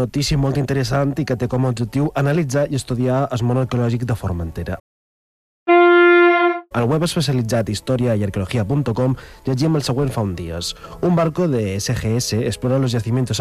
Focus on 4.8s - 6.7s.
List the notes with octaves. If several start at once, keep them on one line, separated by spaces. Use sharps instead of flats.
F4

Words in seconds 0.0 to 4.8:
notícia molt interessant i que té com a objectiu analitzar i estudiar el món arqueològic de Formentera.